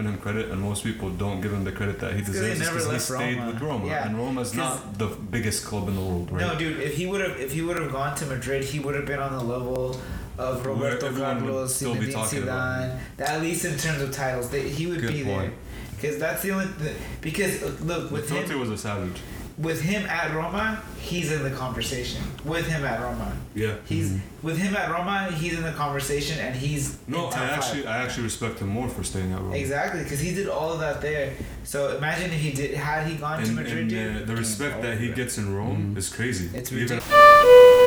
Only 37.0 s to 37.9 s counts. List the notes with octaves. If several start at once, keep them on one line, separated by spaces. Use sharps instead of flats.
D5
B4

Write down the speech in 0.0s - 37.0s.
him credit, and most people don't give him the credit that he 'cause he deserves, is never because he stayed Roma. with Roma, Yeah. and Roma's 'Cause- not the biggest club in the world, right? No, dude. If he would have, if he would have gone to Madrid, he would have been on the level of Roberto everyone Carlos, still be Zinedine Zidane. At least in terms of titles, they, he would Good be point. there. Because that's the only. Th- because look, But Totti him, was a savage. With him at Roma, he's in the conversation. With him at Roma, Yeah. he's with him at Roma, he's in the conversation, and he's No, in top I five. actually I actually respect him more for staying at Roma. Exactly, because he did all of that there. So imagine if he did had he gone to Madrid, and dude. uh, the respect that he gets in Rome is crazy. It's Even